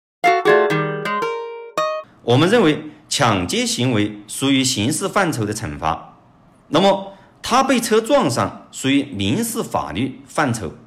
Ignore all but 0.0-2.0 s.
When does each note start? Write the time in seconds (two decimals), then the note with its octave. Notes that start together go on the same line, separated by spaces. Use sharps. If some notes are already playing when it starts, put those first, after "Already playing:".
0.24 F#4 A4 F5
0.45 A3 F4 F#4 G#4 D5
0.70 D#3 G3
1.05 G#3 C#5
1.22 A#4
1.77 D#5 C#6